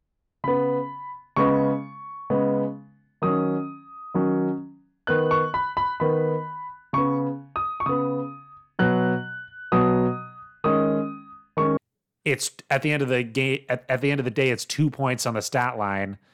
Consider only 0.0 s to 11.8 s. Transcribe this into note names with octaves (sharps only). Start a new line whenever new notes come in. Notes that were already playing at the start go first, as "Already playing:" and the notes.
C#3 B3 B5
C#3 G#3 B3 C#6
C#3 G#3 B3
D#3 F#3 C#4 D#6
D#3 F#3 C#4
D#3 B3 F#6
C#6
B5
B5
D#3 B3 B5
C#3 B3 C#6
D#6
C#6
C#3 B3 D#6
B2 F#3 B3 F#6
B2 F#3 B3 D#6
D#3 G#3 C#4 D#6
D#3 G#3 C#4 C#6